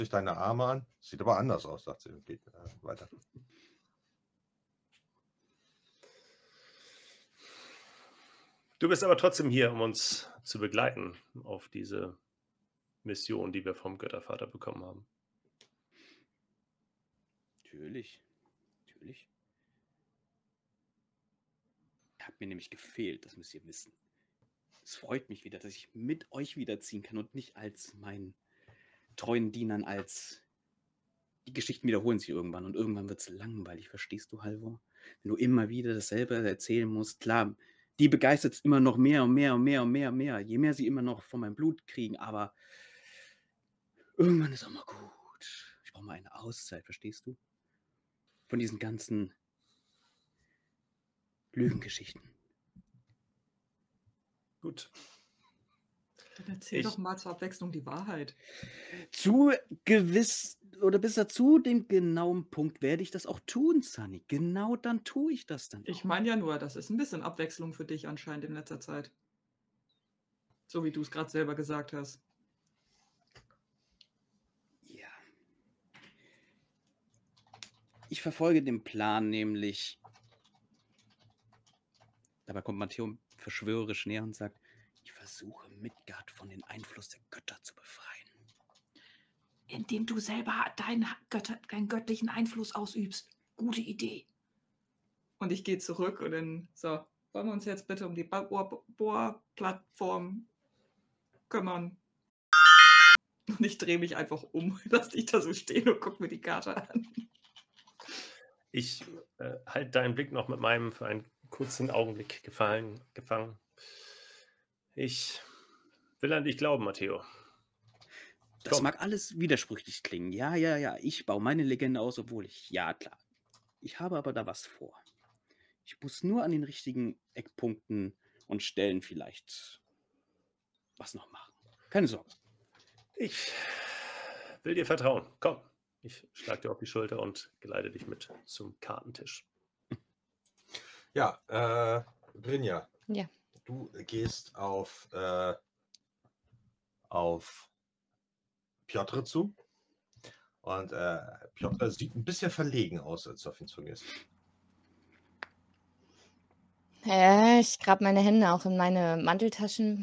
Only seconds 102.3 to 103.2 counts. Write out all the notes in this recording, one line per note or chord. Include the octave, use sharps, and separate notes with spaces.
D#6 F6 G6
F#6 A6 F#7 G7
A#6 C7 D#7
F6 G6 C7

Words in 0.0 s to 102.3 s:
sich deine Arme an. Sieht aber anders aus, sagt sie und geht äh, weiter. Du bist aber trotzdem hier, um uns zu begleiten auf diese Mission, die wir vom Göttervater bekommen haben. Natürlich. Natürlich. Ihr habt mir nämlich gefehlt, das müsst ihr wissen. Es freut mich wieder, dass ich mit euch wiederziehen kann und nicht als meinen treuen Dienern als. Die Geschichten wiederholen sich irgendwann und irgendwann wird es langweilig, verstehst du, Halvor? Wenn du immer wieder dasselbe erzählen musst, klar, die begeistert es immer noch mehr und mehr und mehr und mehr und mehr, je mehr sie immer noch von meinem Blut kriegen, aber irgendwann ist auch mal gut. Ich brauche mal eine Auszeit, verstehst du? Von diesen ganzen Lügengeschichten. Gut. Dann erzähl Ich- doch mal zur Abwechslung die Wahrheit. Zu gewiss oder bis dazu dem genauen Punkt werde ich das auch tun, Sunny. Genau dann tue ich das dann. Ich meine ja nur, das ist ein bisschen Abwechslung für dich anscheinend in letzter Zeit. So wie du es gerade selber gesagt hast. Ja. Ich verfolge den Plan nämlich. Dabei kommt Matteo verschwörerisch näher und sagt, ich versuche Midgard von den Einfluss der Götter zu befreien. Indem du selber deinen, Götter, deinen göttlichen Einfluss ausübst. Gute Idee. Und ich gehe zurück und dann, so, wollen wir uns jetzt bitte um die Bohrplattform kümmern?